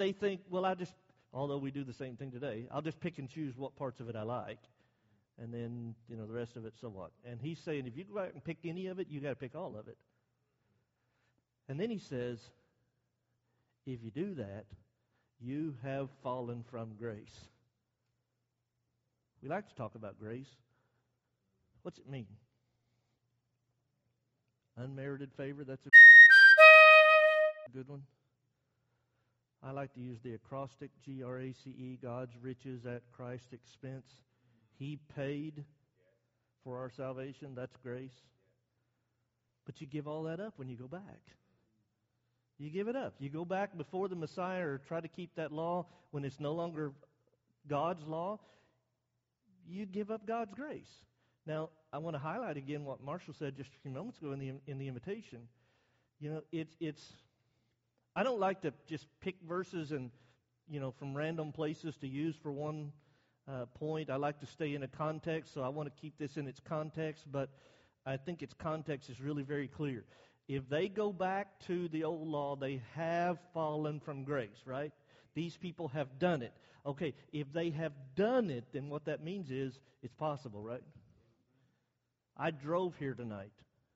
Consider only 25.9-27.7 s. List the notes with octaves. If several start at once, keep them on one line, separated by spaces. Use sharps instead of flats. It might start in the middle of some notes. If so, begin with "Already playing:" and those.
A#6
G6
D#5